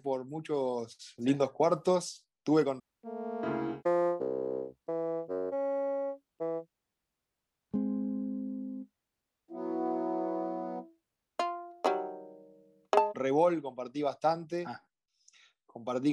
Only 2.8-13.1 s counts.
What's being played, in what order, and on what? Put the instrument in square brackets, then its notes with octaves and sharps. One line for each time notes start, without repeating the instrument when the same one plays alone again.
[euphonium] A3 [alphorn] A#3
[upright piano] D2 C#3 [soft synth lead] E4
[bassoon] F3
C2
E3
F#2
C#4
E3
[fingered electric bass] G#3 C4
[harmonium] F#3 B3 [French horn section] E4
[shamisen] F4
D#3 F#3 G3
G#3 A5